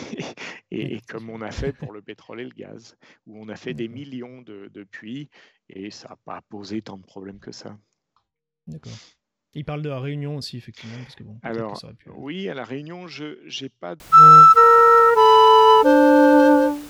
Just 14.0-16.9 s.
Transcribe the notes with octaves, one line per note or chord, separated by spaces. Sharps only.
D#3 E6
A#4 E6
A4 B5
D4 C5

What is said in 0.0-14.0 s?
et, comme on a fait pour le pétrole et le gaz, où on a fait des millions de, de puits et ça n'a pas posé tant de problèmes que ça. D'accord. Il parle de la Réunion aussi, effectivement. Parce que bon, Alors, oui, à la Réunion, je n'ai pas de.